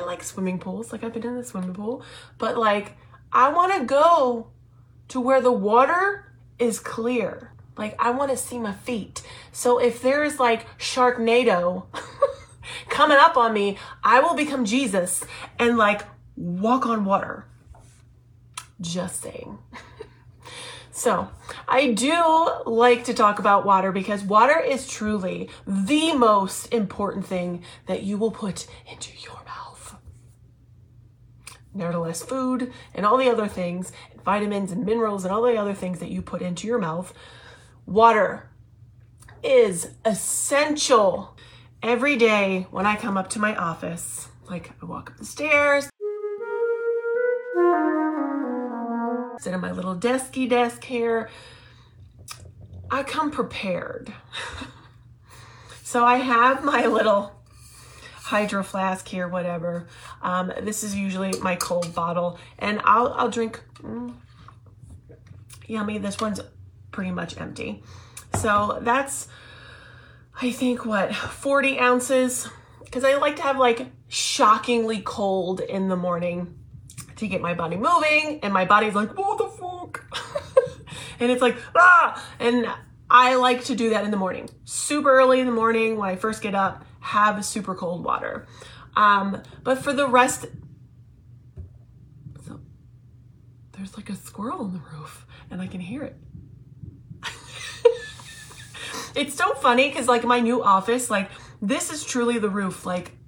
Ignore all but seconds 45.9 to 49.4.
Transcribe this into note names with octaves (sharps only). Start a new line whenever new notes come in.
G#4
G#4
A#4
A#4
A#4
B4
F4
D#4
D#4
D#4
C#4
B3
A#3
A#3
B3